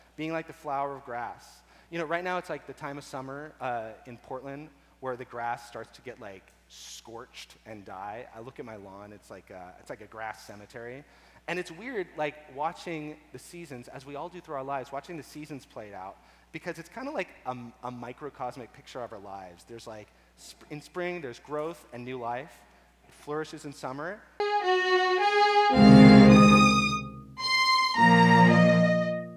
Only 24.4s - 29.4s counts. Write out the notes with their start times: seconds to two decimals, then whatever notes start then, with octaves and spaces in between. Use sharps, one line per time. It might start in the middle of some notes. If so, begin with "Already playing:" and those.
Already playing: G#4
24.65 F#4
25.20 G#4
25.75 C#2 C3 D#3 G#3 C4 F5
26.31 D#6
27.41 C6
27.97 A#2 F3 A#3 A#5
28.52 D#5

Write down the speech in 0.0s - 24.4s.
being like the flower of grass. You know, right now it's like the time of summer uh, in Portland where the grass starts to get like scorched and die. I look at my lawn, it's like a, it's like a grass cemetery. And it's weird, like watching the seasons, as we all do through our lives, watching the seasons played out, because it's kind of like a, a, microcosmic picture of our lives. There's like, sp- in spring, there's growth and new life. It flourishes in summer